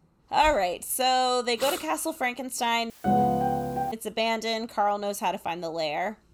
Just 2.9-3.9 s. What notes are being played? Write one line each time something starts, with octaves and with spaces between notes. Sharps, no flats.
C#2 C#3 F3 G#3 B3 F#5
G5
G5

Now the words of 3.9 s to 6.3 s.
It's abandoned. Carl knows how to find the lair.